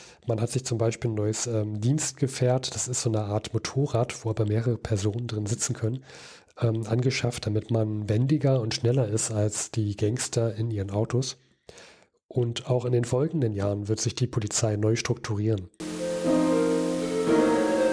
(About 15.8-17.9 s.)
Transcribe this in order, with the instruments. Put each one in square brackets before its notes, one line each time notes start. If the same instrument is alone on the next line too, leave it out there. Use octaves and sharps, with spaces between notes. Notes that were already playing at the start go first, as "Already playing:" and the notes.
Already playing: [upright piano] F3 A3 D#4
[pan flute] C5
[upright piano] F3 C4 D#4 [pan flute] C5
[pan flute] A#4
A4
[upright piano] A2 F#3 A#3 D#4 [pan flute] A#4
[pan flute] C5
C#5
C#5
C5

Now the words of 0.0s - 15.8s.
Man hat sich zum Beispiel ein neues ähm, Dienstgefährt, das ist so eine Art Motorrad, wo aber mehrere Personen drin sitzen können, ähm, angeschafft, damit man wendiger und schneller ist als die Gangster in ihren Autos. Und auch in den folgenden Jahren wird sich die Polizei neu strukturieren.